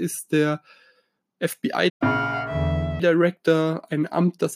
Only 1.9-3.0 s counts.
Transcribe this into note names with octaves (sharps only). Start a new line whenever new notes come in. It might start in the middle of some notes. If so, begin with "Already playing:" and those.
A#1 C#3 F5 F#5
E2 D3 E5